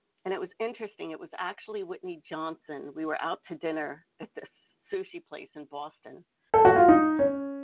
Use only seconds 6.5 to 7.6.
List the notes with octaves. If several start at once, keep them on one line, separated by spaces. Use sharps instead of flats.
A4
F#4
F4
D#4
C#4